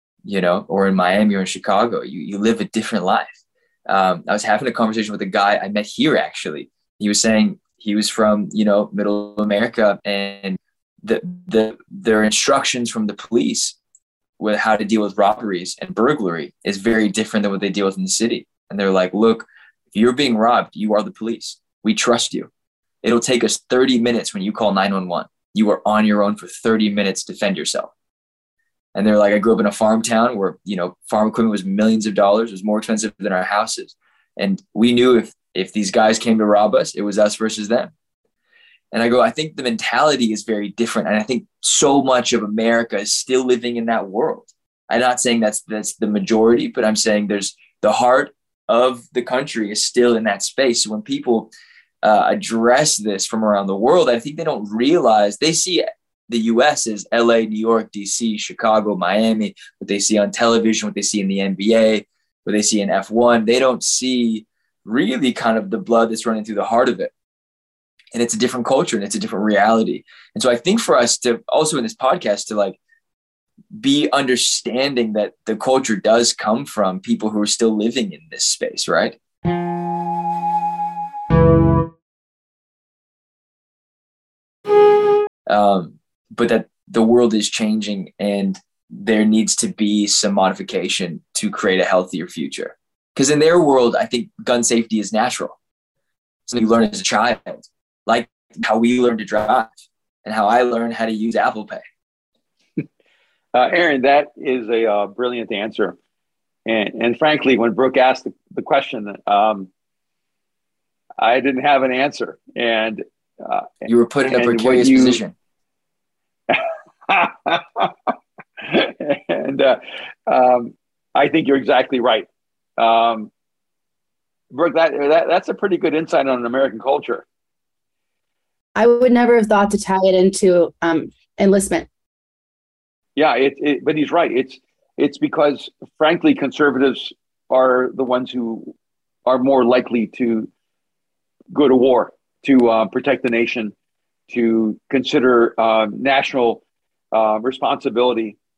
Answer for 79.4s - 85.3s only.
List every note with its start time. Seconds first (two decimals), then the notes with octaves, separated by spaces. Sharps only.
79.45 F3 G#5
81.30 F#1 C#2 E3
84.68 G#4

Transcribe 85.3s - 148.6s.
Um, but that the world is changing and there needs to be some modification to create a healthier future. Because in their world, I think gun safety is natural. So you learn as a child, like how we learn to drive and how I learned how to use Apple Pay. Uh, Aaron, that is a uh, brilliant answer. And, and frankly, when Brooke asked the, the question, um, I didn't have an answer. And uh, you were put in a precarious you, position. and uh, um, I think you're exactly right. Um, Brooke, that, that, that's a pretty good insight on American culture. I would never have thought to tie it into um, enlistment. Yeah, it, it, but he's right. It's it's because, frankly, conservatives are the ones who are more likely to go to war to uh, protect the nation, to consider uh, national uh, responsibility